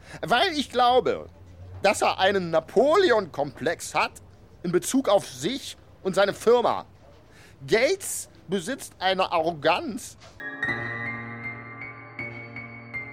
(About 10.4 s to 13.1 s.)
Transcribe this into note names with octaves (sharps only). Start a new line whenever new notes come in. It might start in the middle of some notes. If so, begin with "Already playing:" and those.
Already playing: G#6 A#6
A#6
A#2 B6
C7
C7
C#7
A#2 C#7
C#7
C7